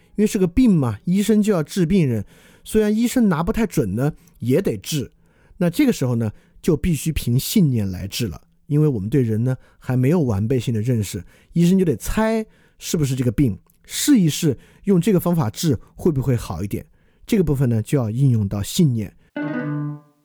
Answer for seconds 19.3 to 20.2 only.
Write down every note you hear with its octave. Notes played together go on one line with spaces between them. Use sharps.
D4
D#3
D#4
B3
D3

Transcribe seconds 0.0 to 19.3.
因为是个病嘛，医生就要治病人。虽然医生拿不太准呢，也得治。那这个时候呢，就必须凭信念来治了，因为我们对人呢还没有完备性的认识，医生就得猜是不是这个病，试一试用这个方法治会不会好一点。这个部分呢，就要应用到信念，